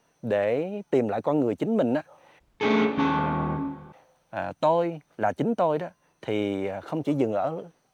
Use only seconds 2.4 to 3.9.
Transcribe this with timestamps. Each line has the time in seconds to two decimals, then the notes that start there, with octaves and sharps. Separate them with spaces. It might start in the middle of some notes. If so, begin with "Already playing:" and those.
2.61 A3 C#4 D4 G#4 A4
2.97 D#2 C#4 A5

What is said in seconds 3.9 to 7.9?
à, tôi là chính tôi đó thì à, không chỉ dừng ở